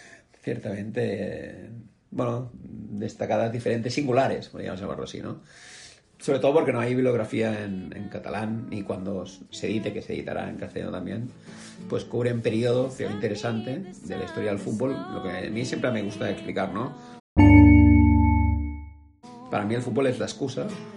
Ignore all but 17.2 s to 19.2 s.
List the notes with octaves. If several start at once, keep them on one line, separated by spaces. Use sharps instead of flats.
D2 G2 A#3 D4 A5 C#7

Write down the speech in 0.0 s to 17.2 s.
ciertamente, bueno, destacadas, diferentes, singulares, podríamos llamarlo así, ¿no? Sobre todo porque no hay bibliografía en, en catalán y cuando se edite, que se editará en castellano también, pues cubre un periodo es interesante de la historia del fútbol, lo que a mí siempre me gusta explicar, ¿no?